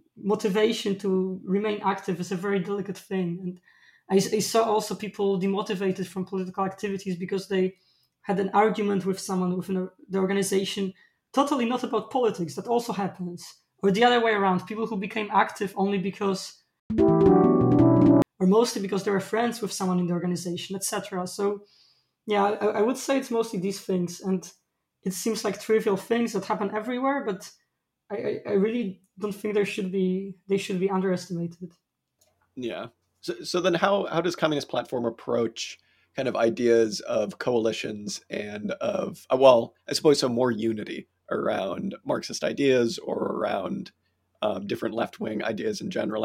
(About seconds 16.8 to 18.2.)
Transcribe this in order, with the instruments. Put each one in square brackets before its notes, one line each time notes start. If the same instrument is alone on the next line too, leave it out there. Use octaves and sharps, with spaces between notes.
[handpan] A3
E4 G4
E3
G4
F#3 D4 F#4
B3
B2
D4
B2 C#4 E4
F#3
D4
C#4 E4